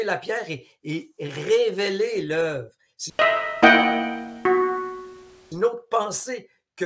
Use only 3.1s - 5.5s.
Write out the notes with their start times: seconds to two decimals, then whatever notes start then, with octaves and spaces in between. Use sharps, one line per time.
3.19 D#5 E5
3.63 A#3 E4 D#5 F#5 G5
4.45 F#4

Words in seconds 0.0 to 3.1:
la pierre et, révéler l'œuvre. C'est